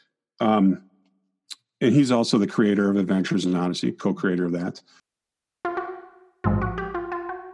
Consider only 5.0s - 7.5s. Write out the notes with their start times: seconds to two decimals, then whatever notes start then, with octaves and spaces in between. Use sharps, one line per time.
5.65 F4
5.77 F#4
6.44 A1 G#2 F3 G#3 F4
6.62 F#4
6.78 G4
6.95 F4
7.12 F4
7.29 F#4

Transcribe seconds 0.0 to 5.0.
Um, and he's also the creator of Adventures in Odyssey, co-creator of that,